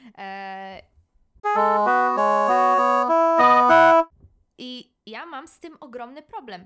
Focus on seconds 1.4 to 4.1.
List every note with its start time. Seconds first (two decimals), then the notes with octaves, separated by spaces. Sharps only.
1.45 G#4
1.55 G#3 A4
1.86 B3 F#4 B4
2.17 G#3 C#5
2.47 B3 F#4
2.77 B3
3.09 E4
3.38 B3 D#5
3.69 E4 F#5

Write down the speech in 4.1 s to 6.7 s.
I ja mam z tym ogromny problem.